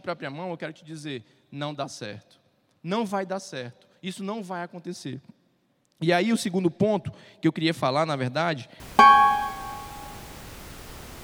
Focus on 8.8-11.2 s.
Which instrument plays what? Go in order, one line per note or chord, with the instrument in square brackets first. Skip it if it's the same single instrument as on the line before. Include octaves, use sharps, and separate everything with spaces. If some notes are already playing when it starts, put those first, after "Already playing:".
[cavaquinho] G5 G#5 C#6